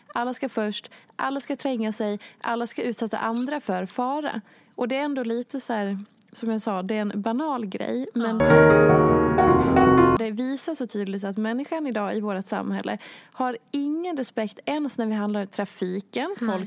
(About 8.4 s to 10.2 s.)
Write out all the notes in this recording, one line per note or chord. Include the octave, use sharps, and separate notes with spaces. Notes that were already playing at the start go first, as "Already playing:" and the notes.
Already playing: D#2 C#5
D#3 A#4
D#2 G#4
D#2 F#4
D#2
D#2
F#4
F1 F4
F1
F#4
F1
F4